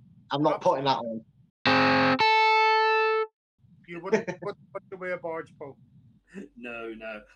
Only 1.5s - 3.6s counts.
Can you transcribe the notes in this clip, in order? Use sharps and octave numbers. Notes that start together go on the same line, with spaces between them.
C4 G#4
A4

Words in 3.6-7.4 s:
You wouldn't put, put away a barge pole. No, no.